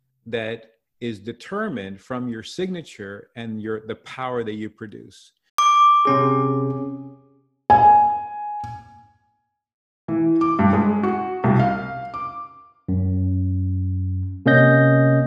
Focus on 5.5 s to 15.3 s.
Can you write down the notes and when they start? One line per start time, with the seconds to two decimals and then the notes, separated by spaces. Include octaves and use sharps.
5.58 D6
6.05 C3 C#4 G#4
7.70 G#5
10.08 E3
10.41 D6
10.59 G2
10.73 G#3
11.03 F#4
11.44 C2
11.60 F5
12.14 D6
12.88 F#2
14.46 C3 A#3 C#4 D#5 G6 A#6